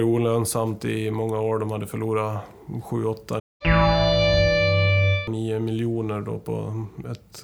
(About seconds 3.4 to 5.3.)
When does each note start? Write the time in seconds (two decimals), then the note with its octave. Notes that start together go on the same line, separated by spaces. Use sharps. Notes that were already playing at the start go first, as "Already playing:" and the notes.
3.65 A1 G#2 E3 D5
4.33 G2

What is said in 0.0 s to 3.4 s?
olönsamt i många år. De hade förlorat 7, 8,